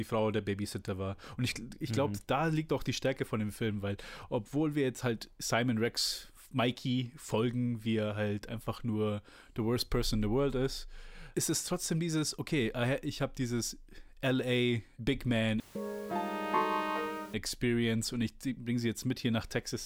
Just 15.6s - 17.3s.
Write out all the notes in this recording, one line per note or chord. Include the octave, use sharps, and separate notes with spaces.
G#3 A#4 C#5
G3 D#4 F4 G4 A5
F#3 A4 A5 C6 C#6
A#4 D#5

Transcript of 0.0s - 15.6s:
Frau der Babysitter war. Und ich, ich glaube, Mhm. da liegt auch die Stärke von dem Film, weil obwohl wir jetzt halt Simon Rex Mikey folgen, wie er halt einfach nur the worst person in the world ist, ist es trotzdem dieses, okay, äh, ich habe dieses LA Big Man